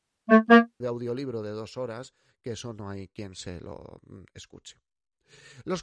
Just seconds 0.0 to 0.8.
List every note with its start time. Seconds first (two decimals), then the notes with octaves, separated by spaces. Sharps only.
0.30 A3
0.50 A#3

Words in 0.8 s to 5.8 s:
de audiolibro de dos horas, que eso no hay quien se lo mm, escuche. Los